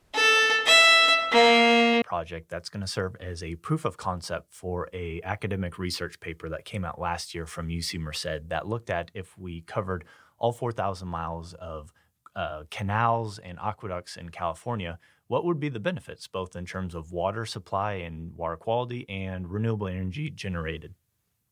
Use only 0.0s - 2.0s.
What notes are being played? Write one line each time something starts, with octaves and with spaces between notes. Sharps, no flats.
A4
E5
A#3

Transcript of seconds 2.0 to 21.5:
project that's going to serve as a proof of concept for a academic research paper that came out last year from UC Merced that looked at if we covered all 4,000 miles of uh, canals and aqueducts in California, what would be the benefits, both in terms of water supply and water quality and renewable energy generated?